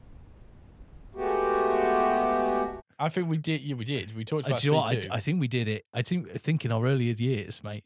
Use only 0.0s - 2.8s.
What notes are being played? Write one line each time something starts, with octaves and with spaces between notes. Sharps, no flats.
G#3 A3 B3 F#4 G4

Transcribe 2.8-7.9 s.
I think we did. Yeah, we did. We talked Uh, about do you know what? Speed 2. I, I think we did it. I think. I think in our earlier years, mate.